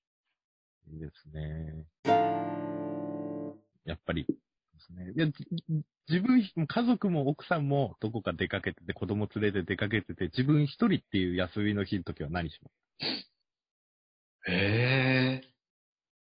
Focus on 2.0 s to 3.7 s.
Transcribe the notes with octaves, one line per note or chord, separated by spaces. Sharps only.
A2 D3 F3 D#4 A4 F5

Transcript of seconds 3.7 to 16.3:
やっぱり、ですね。いや、じ自分、家族も奥さんもどこか出かけてて、子供連れて出かけてて、自分一人っていう休みの日の時は何します？ええ